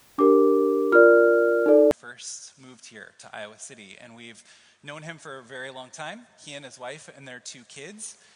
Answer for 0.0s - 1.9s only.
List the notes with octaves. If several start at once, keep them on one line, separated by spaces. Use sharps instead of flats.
D4 G4 A#4 D6
F4 A#4 D5 F6
D#4 A4 D5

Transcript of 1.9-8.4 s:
first moved here to Iowa City. And we've known him for a very long time. He and his wife and their two kids.